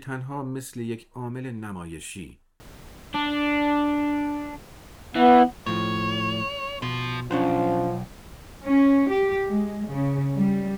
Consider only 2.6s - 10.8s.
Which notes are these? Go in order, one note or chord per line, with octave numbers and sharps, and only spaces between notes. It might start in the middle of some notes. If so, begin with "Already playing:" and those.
D4
E3 B3
A2 F3 C#5
B2 F3
B1 F3 C#4 D4 C5
C#4
G4
G#3
C#3
G3